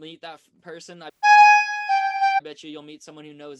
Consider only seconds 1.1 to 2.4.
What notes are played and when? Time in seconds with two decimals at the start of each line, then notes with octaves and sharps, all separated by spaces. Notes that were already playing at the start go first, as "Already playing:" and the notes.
1.23 G#5
1.89 G5
2.21 G5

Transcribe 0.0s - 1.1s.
meet that person, I